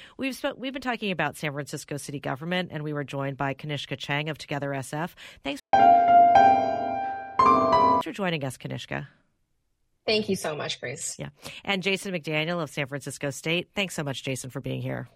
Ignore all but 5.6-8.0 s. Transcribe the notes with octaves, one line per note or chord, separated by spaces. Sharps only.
G5
F5
F5
G5
C6
D6
B5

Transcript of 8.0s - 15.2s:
for joining us, Kanishka. Thank you so much, Grace. Yeah. And Jason McDaniel of San Francisco State. Thanks so much, Jason, for being here.